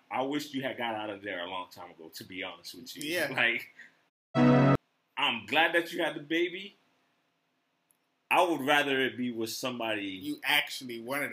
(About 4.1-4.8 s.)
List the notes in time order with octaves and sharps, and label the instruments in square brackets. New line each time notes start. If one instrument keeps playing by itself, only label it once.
[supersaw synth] C#3 F#3 B3 D#4 E5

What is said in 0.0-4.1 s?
I wish you had got out of there a long time ago. To be honest with you, Yeah. Like,